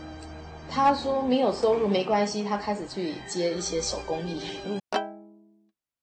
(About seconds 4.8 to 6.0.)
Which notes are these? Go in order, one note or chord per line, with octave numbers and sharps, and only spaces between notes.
G#3 E4 G5